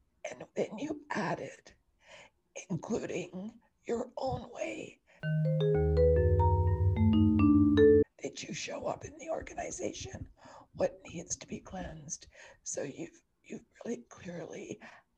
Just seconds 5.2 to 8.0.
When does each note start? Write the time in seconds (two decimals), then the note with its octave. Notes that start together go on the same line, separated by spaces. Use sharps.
5.23 D#3
5.45 C5
5.61 G#4
5.75 D#2
5.97 B4
6.16 F#2
6.39 A#5
6.67 G2
6.97 A3
7.13 D#4
7.39 D4
7.77 A4